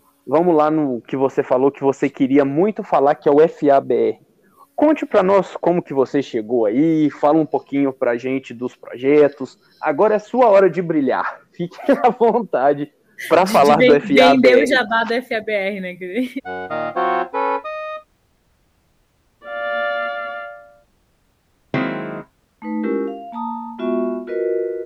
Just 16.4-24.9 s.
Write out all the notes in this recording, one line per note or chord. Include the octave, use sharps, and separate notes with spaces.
F#2 F#5
A#2 D#3 D#5 F5
F#3 C4 F4 F#4 C5 C#5
C#4 A4 B4
D#5 D#6
D5 F5
D#3 F#3 G#3 A#3 C4 E4
A3 D#4 B4
G#3 C#4 E4 F4 G4 A#4
F5
A#3 A5 A#5 D#6
G#3 B3 F4 F#4 E5 C#6
F4 F#4 A#4 B4 D#5